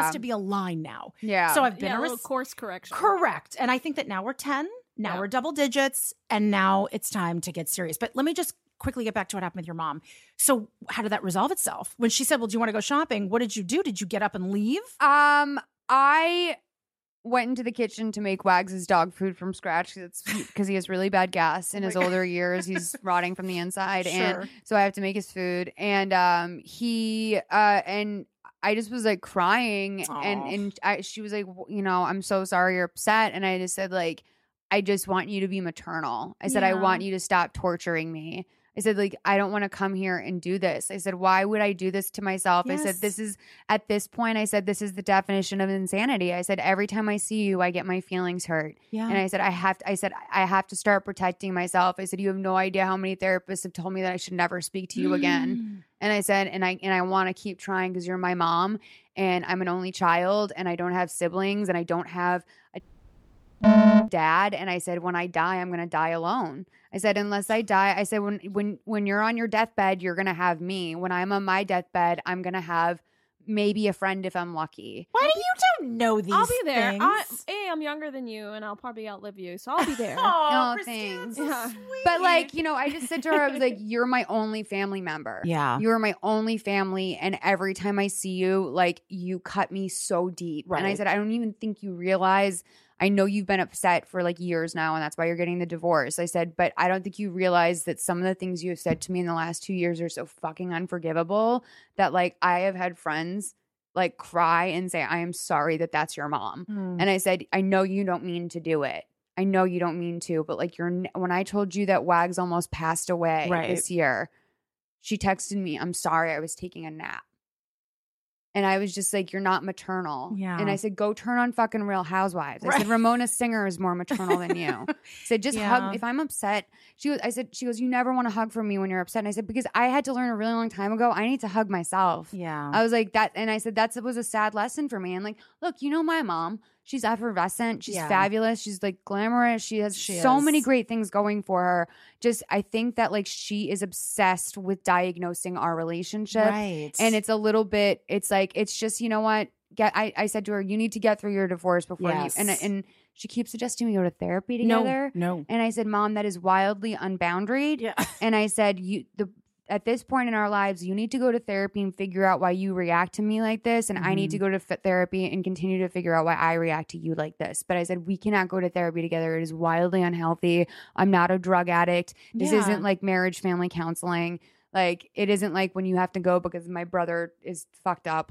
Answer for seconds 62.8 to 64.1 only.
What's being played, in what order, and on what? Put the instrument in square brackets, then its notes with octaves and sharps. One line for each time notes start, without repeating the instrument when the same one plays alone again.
[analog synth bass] G#3 [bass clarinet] A3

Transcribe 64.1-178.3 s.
dad and I said when I die I'm going to die alone. I said unless I die I said when when when you're on your deathbed you're going to have me. When I'm on my deathbed I'm going to have maybe a friend if I'm lucky. Why do you don't know these I'll be there. I, things? a, I'm younger than you, and I'll probably outlive you, so I'll be there. Aw, oh, No, thanks. so Yeah. sweet. But like, you know, I just said to her, I was like, "You're my only family member. Yeah. you are my only family, and every time I see you, like, you cut me so deep." And I said, "I don't even think you realize. I know you've been upset for like years now, and that's why you're getting the divorce." I said, "But I don't think you realize that some of the things you have said to me in the last two years are so fucking unforgivable that like I have had friends." Like cry and say, I am sorry that that's your mom. Hmm. And I said, I know you don't mean to do it. I know you don't mean to, but like you're when I told you that Wags almost passed away Right. this year, she texted me, "I'm sorry, I was taking a nap." And I was just like, "You're not maternal." Yeah. And I said, "Go turn on fucking Real Housewives." I said, "Ramona Singer is more maternal than you." I said, "Just Yeah. hug." If I'm upset, she was. I said, "She goes, you never want to hug from me when you're upset." And I said, "Because I had to learn a really long time ago. I need to hug myself." yeah. I was like that, and I said that was a sad lesson for me. And like, look, you know my mom. She's effervescent. She's Yeah. fabulous. She's like glamorous. She has She so is. many great things going for her. Just, I think that like she is obsessed with diagnosing our relationship, right. and it's a little bit. It's like it's just you know what. Get. I, I said to her, you need to get through your divorce before Yes. you. And and she keeps suggesting we go to therapy no, together. no. And I said, Mom, that is wildly unboundaried. Yeah. And I said, you the at this point in our lives, you need to go to therapy and figure out why you react to me like this, and I need to Mm-hmm. go to f- therapy and continue to figure out why I react to you like this. But I said we cannot go to therapy together. It is wildly unhealthy. I'm not a drug addict. This Yeah. isn't like marriage family counseling. Like it isn't like when you have to go because my brother is fucked up.